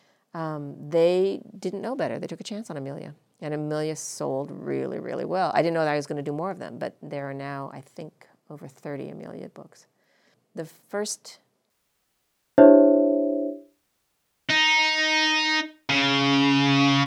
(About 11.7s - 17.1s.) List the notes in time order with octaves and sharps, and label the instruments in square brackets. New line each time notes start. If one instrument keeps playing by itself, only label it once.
[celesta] D4 E4 G4 C5 C#5 E5
[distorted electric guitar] D#4
C#3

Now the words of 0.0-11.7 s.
um, they didn't know better. They took a chance on Amelia. And Amelia sold really, really well. I didn't know that I was going to do more of them, but there are now, I think, over 30 Amelia books. The first